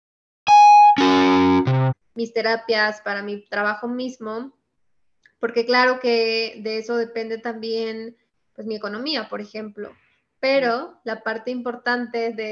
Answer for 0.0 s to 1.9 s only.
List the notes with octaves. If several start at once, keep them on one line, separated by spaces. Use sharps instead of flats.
G#5
C#4 F#4
C3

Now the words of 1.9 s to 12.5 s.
mis terapias, para mi trabajo mismo, porque claro que de eso depende también pues mi economía, por ejemplo pero la parte importante